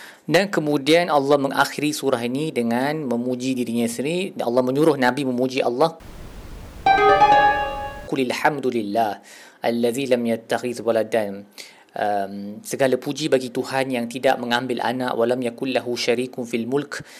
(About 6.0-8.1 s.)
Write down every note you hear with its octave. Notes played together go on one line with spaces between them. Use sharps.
G5
G#4
D5
G#5
C#5